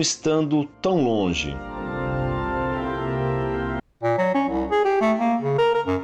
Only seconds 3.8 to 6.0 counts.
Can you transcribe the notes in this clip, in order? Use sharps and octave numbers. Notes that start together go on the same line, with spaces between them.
A#2
F#3
C#4
C2
G#4
G4
A3
A#3
C#3
A#4
A#4
F#2